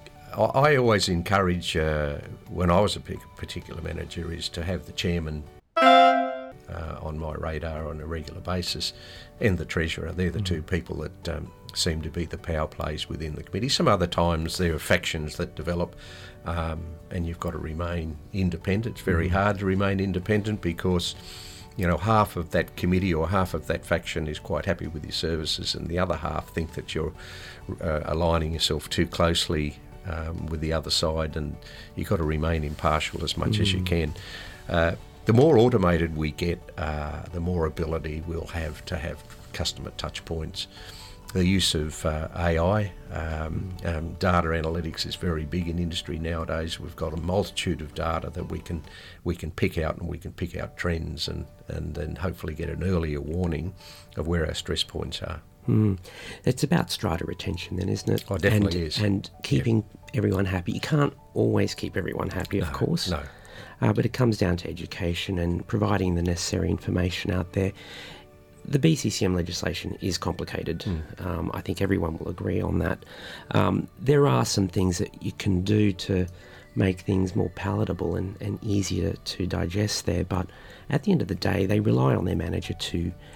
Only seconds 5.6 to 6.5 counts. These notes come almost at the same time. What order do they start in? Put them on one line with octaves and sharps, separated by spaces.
E5 C4 F5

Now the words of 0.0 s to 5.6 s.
I always encourage, uh, when I was a particular manager, is to have the chairman